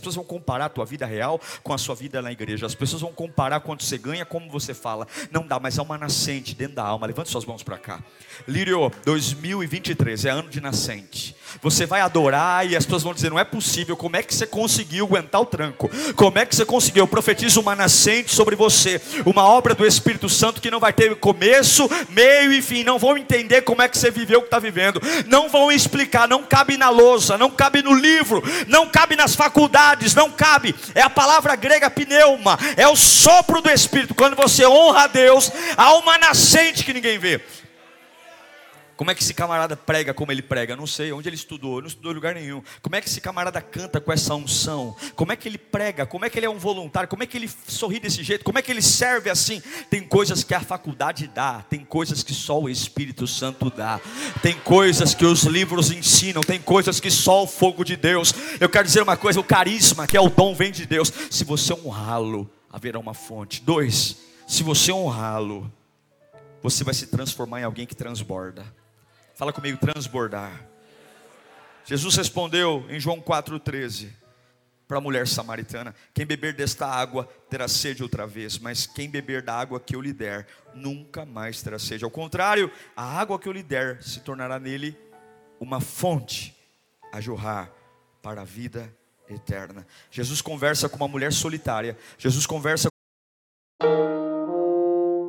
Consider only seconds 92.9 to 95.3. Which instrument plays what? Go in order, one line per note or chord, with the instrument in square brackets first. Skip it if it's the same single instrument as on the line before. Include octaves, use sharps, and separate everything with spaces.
[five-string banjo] E3 A#4 [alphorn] D#4
[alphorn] F3